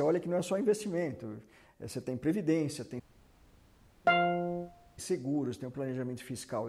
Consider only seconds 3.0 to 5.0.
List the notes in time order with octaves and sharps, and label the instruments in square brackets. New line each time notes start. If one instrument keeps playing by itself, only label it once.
[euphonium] F3 [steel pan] F5